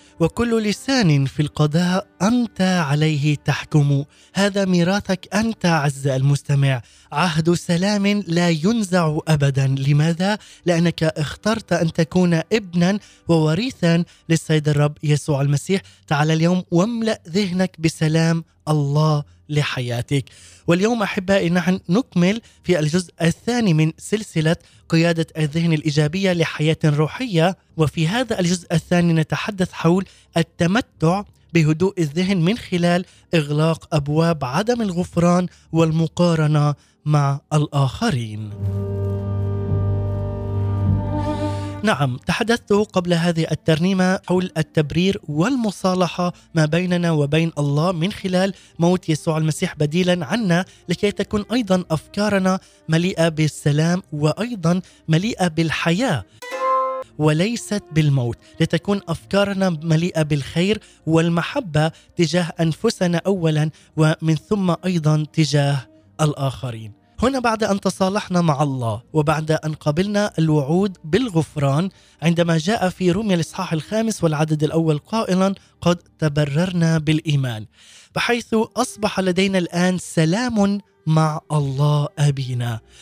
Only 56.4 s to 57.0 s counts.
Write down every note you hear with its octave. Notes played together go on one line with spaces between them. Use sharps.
B4
C4 F4 G#4 C5